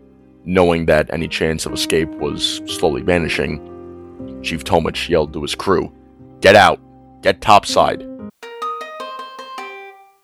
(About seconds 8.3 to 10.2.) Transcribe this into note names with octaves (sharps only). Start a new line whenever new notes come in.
A#4
D#6
D#5
C5
C5
C5
G4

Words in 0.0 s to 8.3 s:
Knowing that any chance of escape was slowly vanishing, Chief Tomich yelled to his crew, Get out! Get topside!